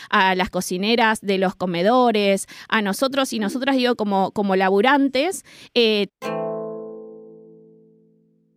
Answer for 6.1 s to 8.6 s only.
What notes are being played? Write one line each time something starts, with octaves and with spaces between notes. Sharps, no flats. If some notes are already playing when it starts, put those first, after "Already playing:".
E3 A3 C4 C5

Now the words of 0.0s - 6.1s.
a las cocineras de los comedores, a nosotros y nosotras, digo, como, como laburantes, eh,